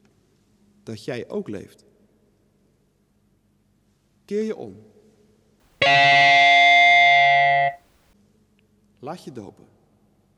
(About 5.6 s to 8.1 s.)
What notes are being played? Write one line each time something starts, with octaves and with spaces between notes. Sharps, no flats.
C#5 F5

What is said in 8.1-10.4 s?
Laat je dopen.